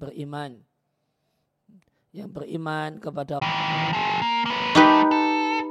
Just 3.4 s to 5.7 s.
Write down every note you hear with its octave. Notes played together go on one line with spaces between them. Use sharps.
D#3 E3
F3 G#4
A#3
A#3 B4
F3 A3 D#4 G4 B4
A4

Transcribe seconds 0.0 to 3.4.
beriman yang beriman kepada